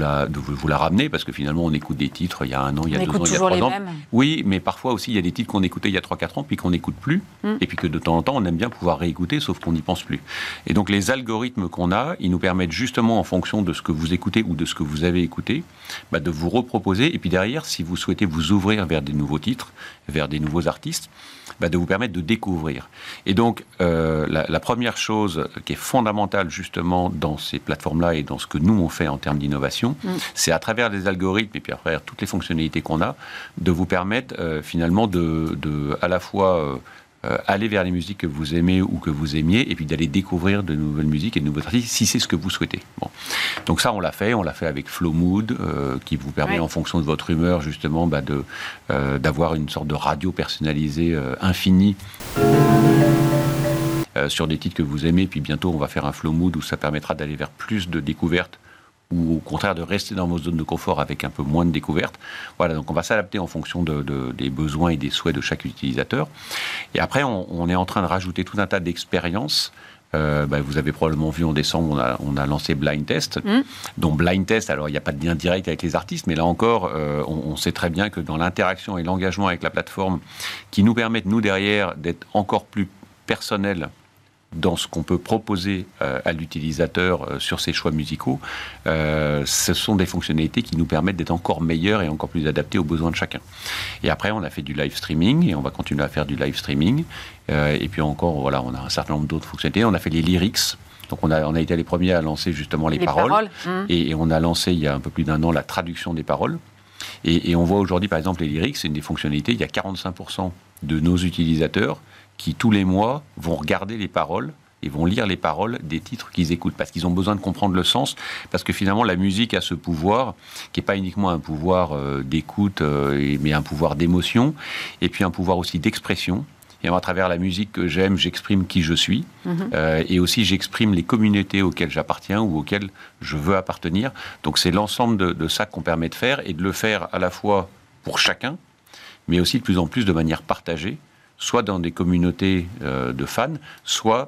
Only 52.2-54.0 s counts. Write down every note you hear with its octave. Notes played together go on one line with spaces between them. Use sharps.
A2 C#3 G#4
B2 D3
A2 C#3 G#3
C#3 E3
D5
D5
D5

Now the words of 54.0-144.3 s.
sur des titres que vous aimez. Puis bientôt, on va faire un Flow Mood où ça permettra d'aller vers plus de découvertes ou au contraire de rester dans vos zones de confort avec un peu moins de découvertes. Voilà, donc on va s'adapter en fonction de, des besoins et des souhaits de chaque utilisateur. Et après, on, est en train de rajouter tout un tas d'expériences. Euh, bah, vous avez probablement vu en décembre, on a, on a lancé Blind Test. Mmh. Donc Blind Test, alors il n'y a pas de lien direct avec les artistes, mais là encore, euh, on, on, sait très bien que dans l'interaction et l'engagement avec la plateforme, qui nous permettent, nous derrière, d'être encore plus personnels dans ce qu'on peut proposer euh, à l'utilisateur euh, sur ses choix musicaux, euh, ce sont des fonctionnalités qui nous permettent d'être encore meilleurs et encore plus adaptés aux besoins de chacun. Et après, on a fait du live streaming et on va continuer à faire du live streaming. et puis encore, voilà, on a un certain nombre d'autres fonctionnalités. On a fait les lyrics. Donc on a, on a été les premiers à lancer justement les, paroles. Mmh. Et, on a lancé il y a un peu plus d'un an la traduction des paroles. Et, et on voit aujourd'hui, par exemple, les lyrics, c'est une des fonctionnalités. Il y a 45% de nos utilisateurs qui tous les mois vont regarder les paroles et vont lire les paroles des titres qu'ils écoutent parce qu'ils ont besoin de comprendre le sens parce que finalement la musique a ce pouvoir qui n'est pas uniquement un pouvoir euh, d'écoute euh, mais un pouvoir d'émotion et puis un pouvoir aussi d'expression et à travers la musique que j'aime, j'exprime qui je suis. Mhm. Euh, et aussi, j'exprime les communautés auxquelles j'appartiens ou auxquelles je veux appartenir. Donc, c'est l'ensemble de, de ça qu'on permet de faire et de le faire à la fois pour chacun, mais aussi de plus en plus de manière partagée soit dans des communautés euh, de fans, soit